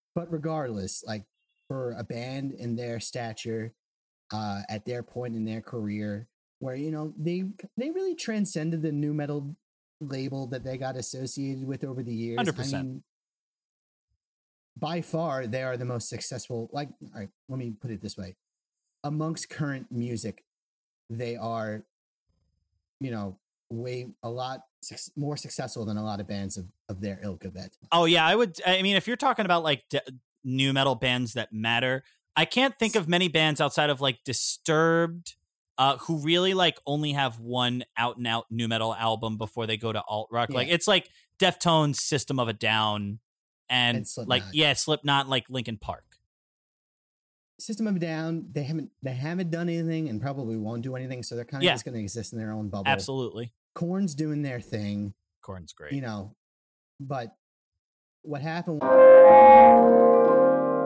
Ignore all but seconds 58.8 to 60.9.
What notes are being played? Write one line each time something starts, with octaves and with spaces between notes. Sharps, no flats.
C3 G3 C4 D#4 G4
F4
G4
G#4
A#2 F3 A#3 G#4
G4
G4
G4
D#3 G3 C4 G4
F4
G4
G4
D#3 G3 C4 F4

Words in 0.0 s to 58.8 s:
But regardless, like for a band in their stature, uh, at their point in their career, where you know they they really transcended the nu metal label that they got associated with over the years. 100%. I mean, by far, they are the most successful. Like, all right, let me put it this way: amongst current music, they are, you know, way a lot suc- more successful than a lot of bands of, of their ilk of time. Oh yeah, I would. I mean, if you're talking about like d- nu metal bands that matter, I can't think of many bands outside of like Disturbed, uh, who really like only have one out and out nu metal album before they go to alt rock. Like it's like Deftones, System of a Down, and, And Slipknot. like yeah, Slipknot, like Linkin Park. System of a Down, they haven't they haven't done anything and probably won't do anything, so they're kind of Yeah. just going to exist in their own bubble. Absolutely, Korn's doing their thing. Korn's great. you know, but what happened